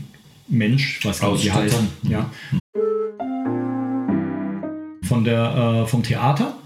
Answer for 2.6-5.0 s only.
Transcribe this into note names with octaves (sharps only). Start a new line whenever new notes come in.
G#3 A4
C4 F5
A#2 D4
G2 E3
D#4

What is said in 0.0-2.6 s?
Bühnenmensch, was glaube ich heißen, ja, mhm.